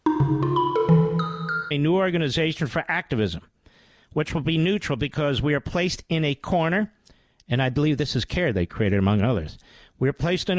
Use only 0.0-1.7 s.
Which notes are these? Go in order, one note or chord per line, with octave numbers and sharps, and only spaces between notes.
D#4
C#3
F4
B5
A4
E3
D#6
F6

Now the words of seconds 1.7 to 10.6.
a new organization for activism, which will be neutral because we are placed in a corner, and I believe this is CAIR they created, among others. We are placed in